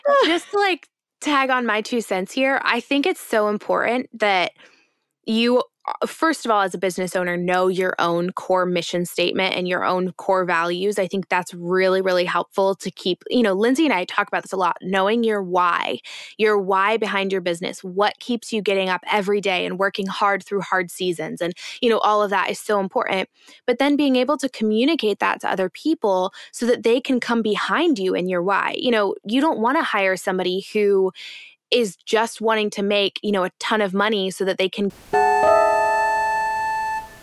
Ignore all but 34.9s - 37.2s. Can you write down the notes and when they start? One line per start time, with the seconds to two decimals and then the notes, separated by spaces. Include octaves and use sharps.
35.13 G#4 F#5 A5
35.43 D#5 E5